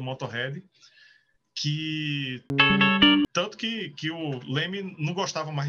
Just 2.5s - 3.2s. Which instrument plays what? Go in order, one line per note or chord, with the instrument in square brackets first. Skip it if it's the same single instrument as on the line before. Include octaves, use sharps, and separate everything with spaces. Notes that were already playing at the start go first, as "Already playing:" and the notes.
Already playing: [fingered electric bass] C#3
[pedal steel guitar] A4 C#5
[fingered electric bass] G3
[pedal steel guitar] A4 C#5
[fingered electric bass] D4 [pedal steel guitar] A#4 D5